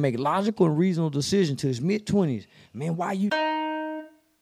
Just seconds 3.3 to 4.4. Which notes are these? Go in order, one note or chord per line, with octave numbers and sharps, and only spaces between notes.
D#4